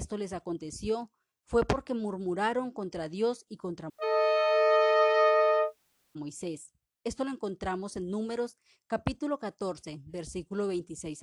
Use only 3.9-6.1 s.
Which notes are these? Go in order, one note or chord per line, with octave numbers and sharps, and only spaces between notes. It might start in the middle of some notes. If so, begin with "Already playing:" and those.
A4 D#5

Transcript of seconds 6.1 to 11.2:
Moisés. Esto lo encontramos en Números capítulo 14, versículo 26